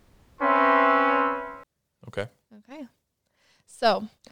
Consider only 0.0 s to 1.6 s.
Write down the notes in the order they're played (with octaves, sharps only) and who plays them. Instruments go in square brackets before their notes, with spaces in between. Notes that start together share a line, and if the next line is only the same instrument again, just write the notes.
[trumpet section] C4 C#4 B4 E5 C6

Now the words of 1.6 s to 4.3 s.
Okay. Okay. So,